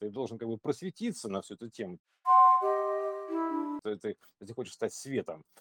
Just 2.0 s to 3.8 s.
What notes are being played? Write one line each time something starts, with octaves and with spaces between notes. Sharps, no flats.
F#5 C6
G4 D#5
E4
D4